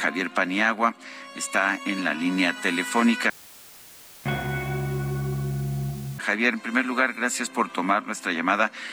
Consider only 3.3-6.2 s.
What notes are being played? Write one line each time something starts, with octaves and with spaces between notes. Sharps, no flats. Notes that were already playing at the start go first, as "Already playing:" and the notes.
C#2 F#4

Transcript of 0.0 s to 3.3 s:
Javier Paniagua está en la línea telefónica.